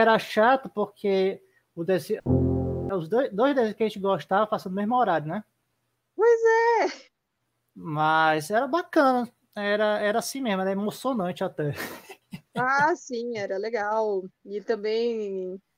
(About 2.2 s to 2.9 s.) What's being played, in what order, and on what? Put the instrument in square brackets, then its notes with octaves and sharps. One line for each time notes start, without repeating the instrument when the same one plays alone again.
[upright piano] F1 F2 C3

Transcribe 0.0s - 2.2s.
era chato porque o desse,